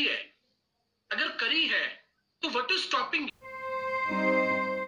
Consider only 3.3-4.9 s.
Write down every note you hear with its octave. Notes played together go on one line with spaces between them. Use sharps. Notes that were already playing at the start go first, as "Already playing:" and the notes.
C5
G3 C4 D#4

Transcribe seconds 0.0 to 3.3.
है? अगर करी है तो what is stopping